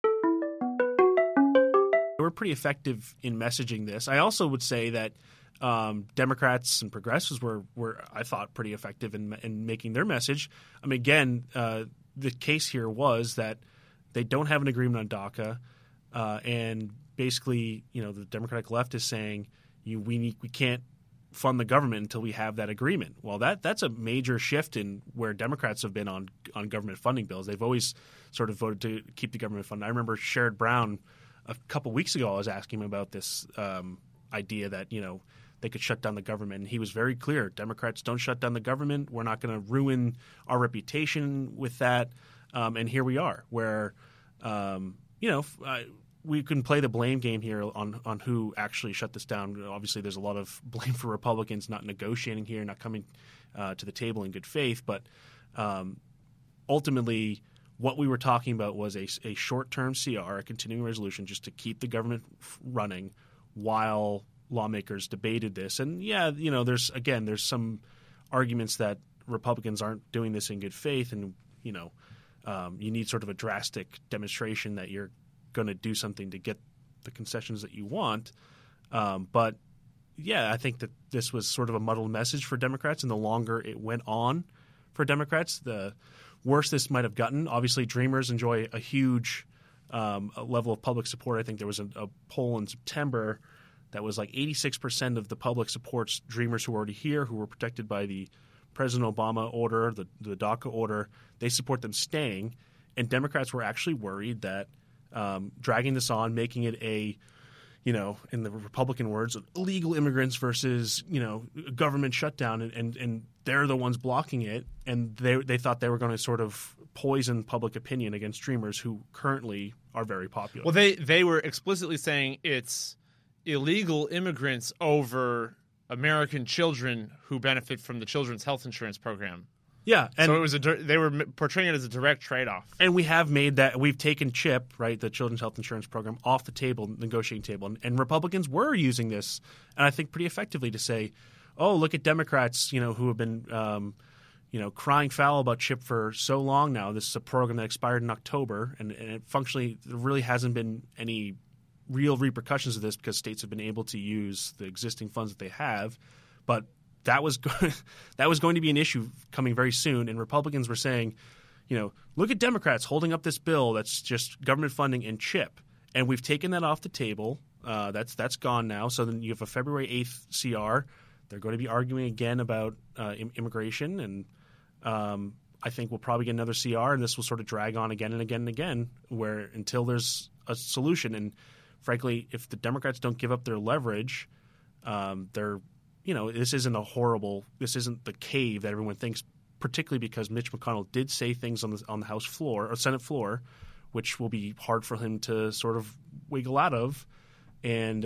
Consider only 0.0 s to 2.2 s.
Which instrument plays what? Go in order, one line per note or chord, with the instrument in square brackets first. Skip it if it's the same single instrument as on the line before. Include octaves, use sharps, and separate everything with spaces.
[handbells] A4
E4
D5
B3
B4
F#4
E5
C#4
C5
G4
E5